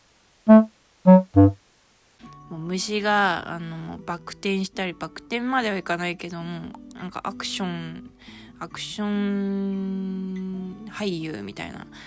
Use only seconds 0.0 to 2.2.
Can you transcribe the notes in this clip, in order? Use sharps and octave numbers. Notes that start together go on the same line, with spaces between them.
A3
F#3
G2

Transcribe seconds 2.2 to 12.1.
もう虫があのバク転したりバク転まではいかないけどもなんかアクションアクション俳優みたいな